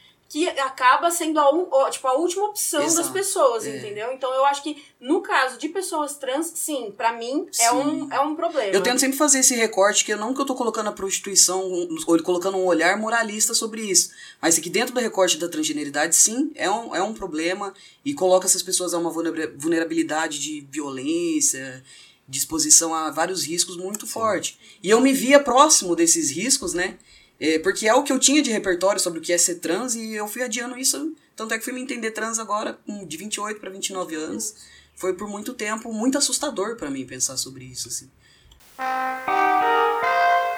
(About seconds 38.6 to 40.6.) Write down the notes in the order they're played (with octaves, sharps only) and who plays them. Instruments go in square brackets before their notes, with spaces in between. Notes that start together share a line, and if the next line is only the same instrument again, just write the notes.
[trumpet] C4
[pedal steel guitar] D#4 F#5 D6 [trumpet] G4
[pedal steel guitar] G#4 [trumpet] A#4
[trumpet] C5 [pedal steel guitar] F5